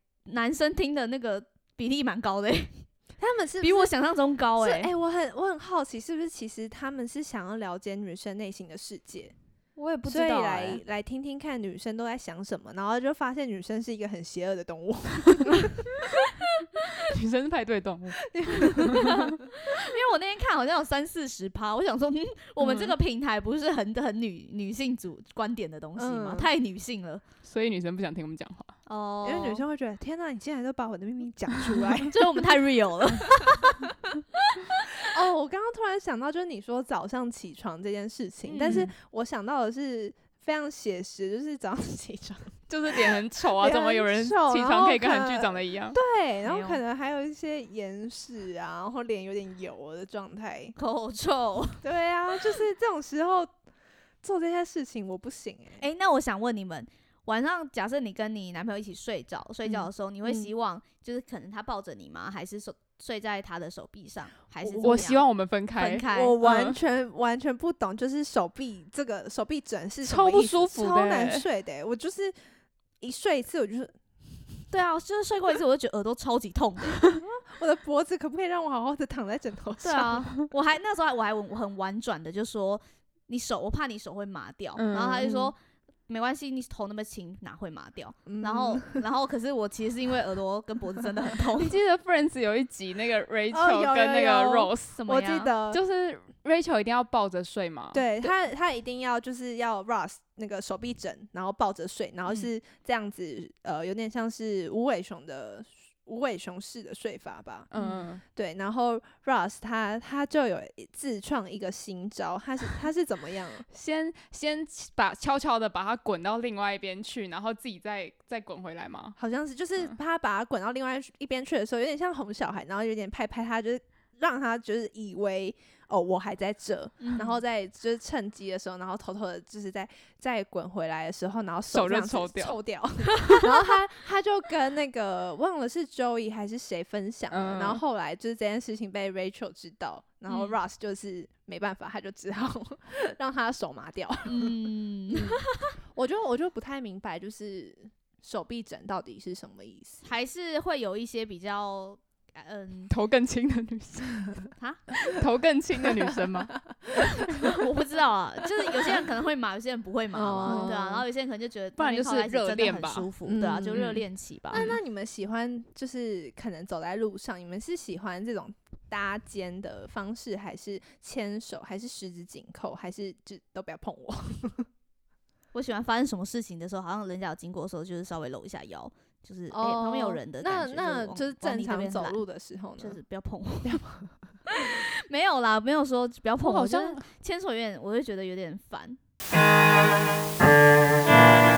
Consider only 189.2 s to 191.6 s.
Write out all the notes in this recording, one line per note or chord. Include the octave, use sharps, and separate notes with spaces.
D#3 G#3
D3
A#2 E3 D4 E4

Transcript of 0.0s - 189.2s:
男生听的那个比例蛮高的、欸，他们是比我想象中高哎、是哎、我很我很好奇，是不是其实他们是想要了解女生内心的世界，我也不知所以道、来欸。来听听看女生都在想什么，然后就发现女生是一个很邪恶的动物。女生是派对动物， 因为我那天看好像有三四十趴，我想说，嗯，我们这个平台不是很很女女性主观点的东西吗？嗯太女性了所以女生不想听我们讲话。哦因为女生会觉得，天哪，你竟然都把我的秘密讲出来。就是我们太 real 了。哦，我刚刚突然想到，就是你说早上起床这件事情，但是嗯我想到的是非常写实，就是早上起床，就是脸很丑啊，怎么有人起床可以跟韩剧长得一样？对，然后可能还有一些眼屎啊，然后脸有点油的状态。口臭。对啊，就是这种时候做这些事情，我不行哎、哎、那我想问你们，晚上假设你跟你男朋友一起睡着，睡觉的时候，你会嗯希望就是可能他抱着你吗？还是说睡在他的手臂上？还是怎样我希望我们分开分。开？我完嗯全、完全不懂，就是手臂这个手臂枕是什超不么意思舒服的超难欸睡的欸、我就是一睡一次，我就是对啊，就是睡过一次，我就觉得耳朵超级痛的。我的脖子可不可以让我好好的躺在枕头上？对啊，我还那时候我还我很婉转的就说，你手我怕你手会麻掉，嗯然后他就说。没关系，你头那么轻，哪会麻掉？嗯然后，然后，可是我其实是因为耳朵跟脖子真的很痛 你。记得 Friends 有一集那个哦 Rachel 有跟那个 Rose，什么样？我记得就是 Rachel 一定要抱着睡嘛？对他，他一定要就是要 Ross 那个手臂枕，然后抱着睡，然后嗯是这样子，呃，有点像是无尾熊的 无尾熊式的睡法吧。嗯，对，然后 Ross 他他就有 自创一个新招，他是他是怎么样？先先把悄悄的把它滚到另外一边去，然后自己再再滚回来吗？好像是就是嗯他把他滚到另外一边去的时候，有点像哄小孩，然后有点拍拍他，就是让他就是以为哦我还在这，嗯然后在就是趁机的时候，然后偷偷的就是在再滚回来的时候，然后手就这样抽掉抽掉，然后他他就跟那个忘了是 Joey 还是谁分享了，然后嗯。后来就是这件事情被 Rachel 知道，然后嗯。Ross 就是没办法，他就只好 让他的手麻掉。嗯，我就我就不太明白，就是手臂枕到底是什么意思？还是会有一些比较，嗯，头更轻的女生啊，头更轻的女生吗？我不知道啊，就是有些人可能会麻，有些人不会麻嘛，哦对啊，然后有些人可能就觉得不然就是热恋吧舒服，嗯对啊，就热嗯恋期吧。那那你们喜欢就是可能走在路上，你们是喜欢这种搭肩的方式，还是牵手，还是十指紧扣，还是就都不要碰我？我喜欢发生什么事情的时候，好像人家有经过的时候，就是稍微搂一下腰，就是旁边有人的那那就是正常走路的时候呢，就是不要碰我，没有啦，没有说不要碰我，就是我好像牵手有点，我会觉得有点烦，